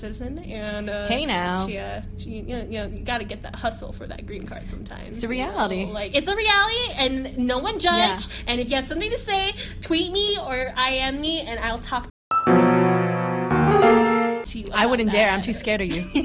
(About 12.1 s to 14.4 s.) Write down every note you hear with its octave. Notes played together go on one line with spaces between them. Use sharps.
E6
B2 F3 F#3
D#2 F#4
G4 G#4
A#3 A4 F5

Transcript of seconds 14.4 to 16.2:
to you. I wouldn't dare. I'm too scared of you.